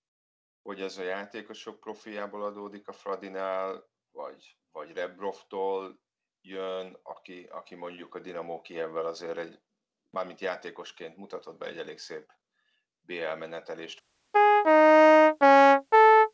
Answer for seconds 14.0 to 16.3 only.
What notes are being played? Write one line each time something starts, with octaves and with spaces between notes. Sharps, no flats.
G#4
D#4
C#4
A4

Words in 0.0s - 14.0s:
hogy ez a játékosok profiából adódik a Fradinál, vagy, vagy Rebroftól jön, aki, aki mondjuk a Dinamo Kievvel azért egy, mármint játékosként mutatott be egy elég szép BL menetelést